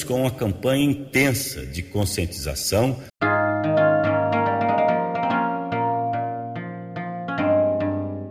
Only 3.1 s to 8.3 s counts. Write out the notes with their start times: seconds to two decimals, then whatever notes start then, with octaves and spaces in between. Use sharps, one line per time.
3.21 G#2 F4 G#4
3.64 D#3
3.77 C#4 F4
4.04 G#2 A#3 C#4
4.32 A#3 C#4
4.46 G3
4.61 A#3
4.69 G#3
4.78 A#3
4.88 F3 A#3
5.15 A#3
5.23 C4
5.30 F3 A#3 C#4
5.72 A#2 A#3
6.13 A#2
6.55 F3
6.96 F3
7.28 C#4
7.38 G2 G#3 C4
7.80 G2